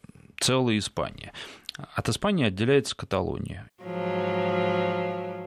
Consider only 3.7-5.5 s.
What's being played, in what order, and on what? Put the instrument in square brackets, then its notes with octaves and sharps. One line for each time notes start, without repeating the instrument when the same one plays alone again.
[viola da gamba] G#2 F3 F#3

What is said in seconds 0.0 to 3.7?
целая Испания. От Испании отделяется Каталония.